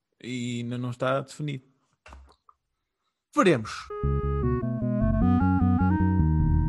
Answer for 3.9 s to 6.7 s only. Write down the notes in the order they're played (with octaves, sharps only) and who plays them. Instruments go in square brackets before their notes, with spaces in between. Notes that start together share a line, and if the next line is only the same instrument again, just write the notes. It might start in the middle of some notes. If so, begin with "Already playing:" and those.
Already playing: [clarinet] G#4
[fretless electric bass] C#2
C#2
[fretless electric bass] B2 [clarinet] F#4
[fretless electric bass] B2 [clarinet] A3
[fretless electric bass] B2 [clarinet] G#3
[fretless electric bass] F#1 [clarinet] A3
[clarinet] A3
[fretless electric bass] F#2 [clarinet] B3
[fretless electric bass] F#2 [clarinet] C#4
[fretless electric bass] F#2 [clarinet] B3
[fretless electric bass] F#2 [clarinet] C#4
[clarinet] D#4
[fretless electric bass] F#2
D#2
E1